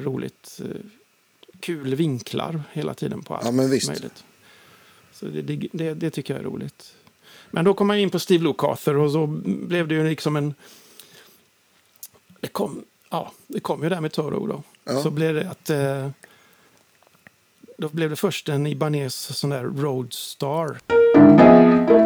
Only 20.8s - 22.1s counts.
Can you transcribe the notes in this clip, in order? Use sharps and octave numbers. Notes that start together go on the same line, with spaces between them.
A#4
G#2 D3 D#3 D4 E4
F3 B3 C4 G#4 D#5 E5
A3 E4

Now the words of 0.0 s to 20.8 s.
roligt. eh, Kul vinklar hela tiden på allt Ja, men visst. möjligt. Så det, det, det, tycker jag är roligt. Men då kom jag in på Steve Lukather och så blev det ju liksom en... Det kom, ja, det kom ju där med Toro då. Ja. Så blev det att... Eh, då blev det först en Ibanez sån där Roadstar.